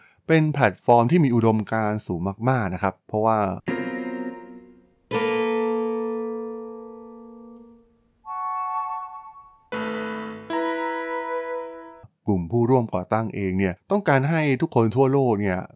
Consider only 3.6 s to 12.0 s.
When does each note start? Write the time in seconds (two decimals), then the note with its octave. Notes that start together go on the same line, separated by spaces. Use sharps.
3.68 F#3 B3 C4 F4 A#4
5.11 A#3 A4 B4
8.26 F#5 A5 C#6
9.72 G#1 A3 B4
10.50 E4 B4 A#5